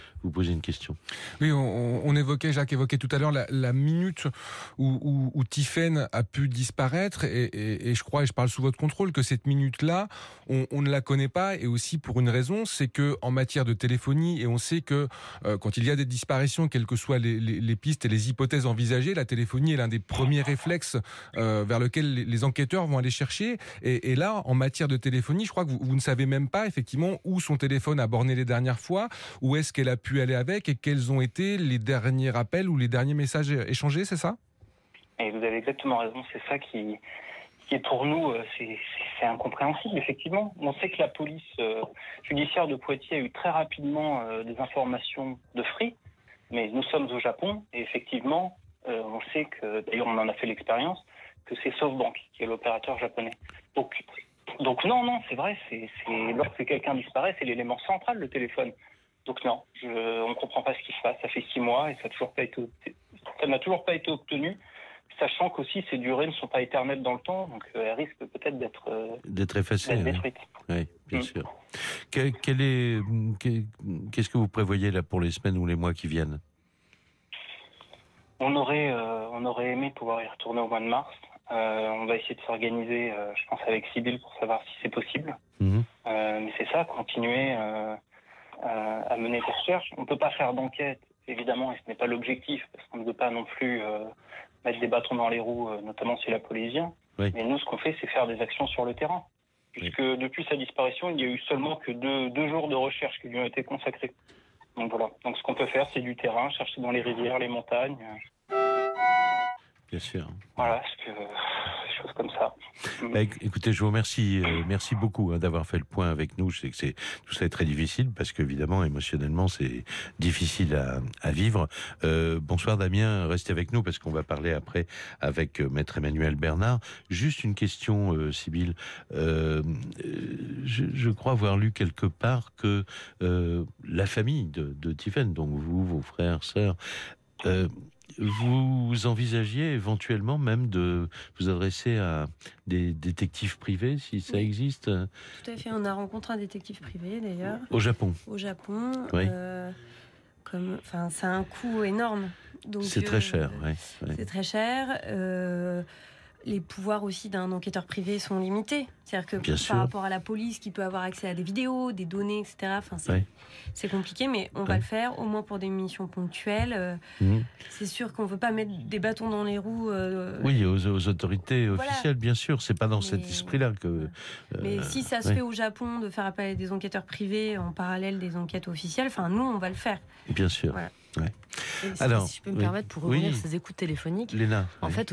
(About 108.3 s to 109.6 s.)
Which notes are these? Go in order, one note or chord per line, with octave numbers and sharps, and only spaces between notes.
G4 E5
F#5 B5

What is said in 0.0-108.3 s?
vous poser une question? Oui, on, évoquait, Jacques évoquait tout à l'heure la, minute où, où, Tiffaine a pu disparaître, et, je crois, et je parle sous votre contrôle, que cette minute-là, on, ne la connaît pas, et aussi pour une raison, c'est que en matière de téléphonie, et on sait que euh, quand il y a des disparitions, quelles que soient les, pistes et les hypothèses envisagées, la téléphonie est l'un des premiers réflexes euh, vers lequel les, enquêteurs vont aller chercher. Et, et, là, en matière de téléphonie, je crois que vous, vous ne savez même pas effectivement où son téléphone a borné les dernières fois, où est-ce qu'elle a pu aller avec et quels ont été les derniers rappels ou les derniers messages échangés, c'est ça? Et Vous avez exactement raison, c'est ça qui, qui est pour nous, euh, c'est incompréhensible, effectivement. On sait que la police euh, judiciaire de Poitiers a eu très rapidement euh, des informations de Free, mais nous sommes au Japon et effectivement, on sait que, d'ailleurs on en a fait l'expérience, que c'est SoftBank qui est l'opérateur japonais. Donc, donc non, non, c'est vrai, c'est lorsque quelqu'un disparaît, c'est l'élément central, le téléphone. Donc non, on ne comprend pas ce qui se passe. Ça fait six mois et ça n'a toujours pas été, ça n'a toujours pas été obtenu, sachant qu'aussi ces durées ne sont pas éternelles dans le temps, donc euh, elles risquent peut-être d'être euh, d'être effacées, détruites. Oui, bien mm. sûr. est, qu'est-ce que vous prévoyez là pour les semaines ou les mois qui viennent? On aurait, euh, on aurait aimé pouvoir y retourner au mois de mars. On va essayer de s'organiser, je pense, avec Sibyl pour savoir si c'est possible. Mm-hmm. mais c'est ça, continuer à, mener des recherches. On ne peut pas faire d'enquête, évidemment, et ce n'est pas l'objectif, parce qu'on ne veut pas non plus euh, mettre des bâtons dans les roues, euh, notamment si la police vient. Mais nous, ce qu'on fait, c'est faire des actions sur le terrain. Puisque depuis sa disparition, il n'y a eu seulement que deux, deux jours de recherche qui lui ont été consacrés. Donc voilà. Donc ce qu'on peut faire, c'est du terrain, chercher dans les rivières, les montagnes.